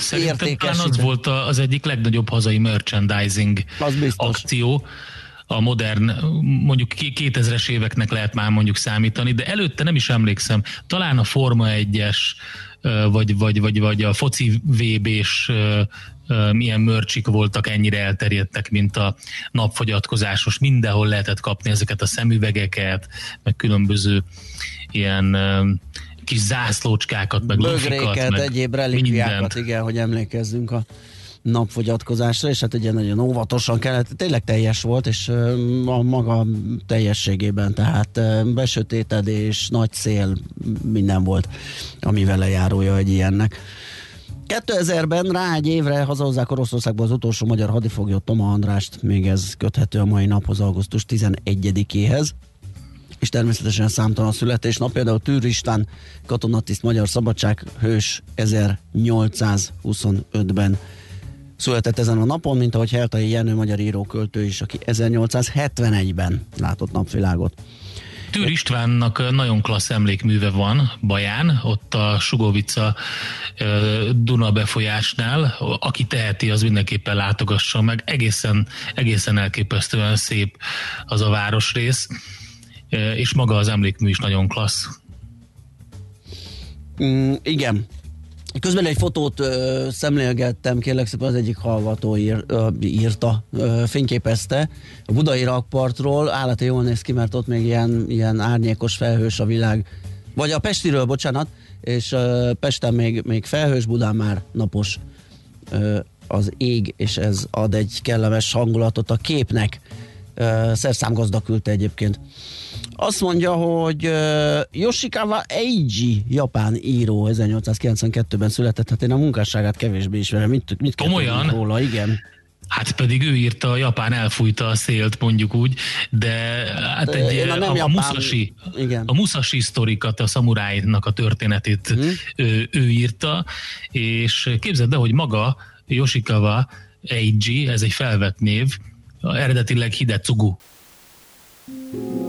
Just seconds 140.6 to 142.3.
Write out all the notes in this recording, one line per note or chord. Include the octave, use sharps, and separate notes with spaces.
C4
A#2 A3 C4 F4 F#4 G#4
F#3 B3 C4 F4 G#4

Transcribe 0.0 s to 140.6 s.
szerintem talán az volt az egyik legnagyobb hazai merchandising az akció, a modern, mondjuk 2000-es éveknek lehet már mondjuk számítani, de előtte nem is emlékszem, talán a Forma 1-es, vagy, vagy, vagy, vagy a foci VB-s milyen mörcsik voltak ennyire elterjedtek, mint a napfogyatkozásos. Mindenhol lehetett kapni ezeket a szemüvegeket, meg különböző ilyen kis zászlócskákat, meg Bögréket, meg egyéb relikviákat, igen, hogy emlékezzünk a napfogyatkozásra, és hát ugye nagyon óvatosan kellett, tényleg teljes volt, és a maga teljességében, tehát besötétedés, nagy szél, minden volt, ami vele járója egy ilyennek. 2000-ben rá egy évre hazahozzák Oroszországba az utolsó magyar hadifoglyot Toma Andrást, még ez köthető a mai naphoz, augusztus 11-éhez és természetesen számtalan születésnap, például Tűr István, katonatiszt magyar szabadsághős 1825-ben született ezen a napon, mint ahogy Heltai Jenő magyar íróköltő is, aki 1871-ben látott napvilágot. Tűr Istvánnak nagyon klassz emlékműve van Baján, ott a Sugovica Duna befolyásnál. Aki teheti, az mindenképpen látogassa meg. Egészen, egészen elképesztően szép az a városrész, és maga az emlékmű is nagyon klassz. Mm, igen, Közben egy fotót ö, szemlélgettem, kérlek szépen az egyik hallgató ír, ö, írta, ö, fényképezte. A budai rakpartról, állati jól néz ki, mert ott még ilyen, ilyen árnyékos felhős a világ, vagy a Pestiről, bocsánat, és ö, Pesten még, még felhős, Budán már napos. Ö, az ég, és ez ad egy kellemes hangulatot a képnek. Szerszámgazda küldte egyébként. Azt mondja, hogy Yoshikawa Eiji, japán író, 1892-ben született, hát én a munkásságát kevésbé ismerem. Mit, mit Komolyan? róla, igen. Hát pedig ő írta, a Japán elfújta a szélt, mondjuk úgy, de hát egy, a, a, a, Japán, Musashi, igen. a Musashi sztorikat, a szamurájnak a történetét hmm. ő, ő írta, és képzeld el, hogy maga Yoshikawa Eiji, ez egy felvett név, eredetileg Hidetsugu